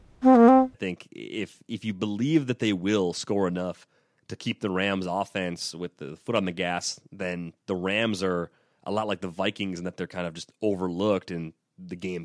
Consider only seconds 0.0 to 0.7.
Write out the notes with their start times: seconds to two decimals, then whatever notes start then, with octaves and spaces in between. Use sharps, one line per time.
0.23 C4
0.35 A#3
0.48 C4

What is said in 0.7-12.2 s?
think if if you believe that they will score enough to keep the Rams offense with the foot on the gas, then the Rams are a lot like the Vikings in that they're kind of just overlooked and the game